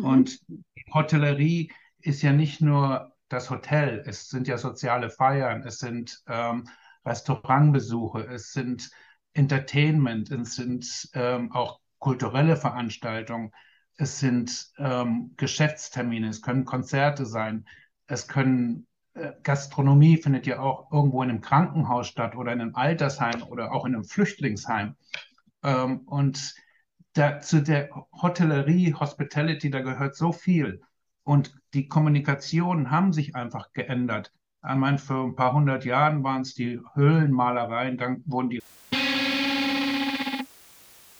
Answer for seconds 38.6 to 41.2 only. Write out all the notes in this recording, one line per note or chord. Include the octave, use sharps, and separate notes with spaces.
C4 C#4